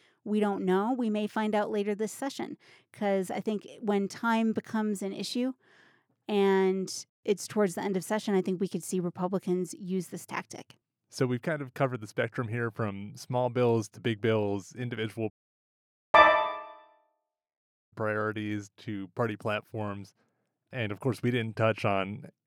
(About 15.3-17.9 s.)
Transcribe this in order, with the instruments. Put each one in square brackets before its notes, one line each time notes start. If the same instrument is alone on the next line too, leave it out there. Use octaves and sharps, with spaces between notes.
[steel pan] D#5 E5 A5 B5 D6